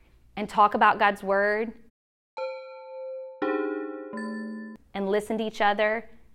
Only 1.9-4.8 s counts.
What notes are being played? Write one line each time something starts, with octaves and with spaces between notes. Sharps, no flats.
C5 A5
D4 D#4 G4 G#4 C5
A3 A6